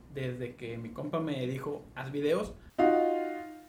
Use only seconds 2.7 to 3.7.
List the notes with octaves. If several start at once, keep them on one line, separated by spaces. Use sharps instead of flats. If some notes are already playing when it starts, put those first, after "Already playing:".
D#4 F4 F#4 F5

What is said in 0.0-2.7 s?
desde que mi compa me dijo, haz videos,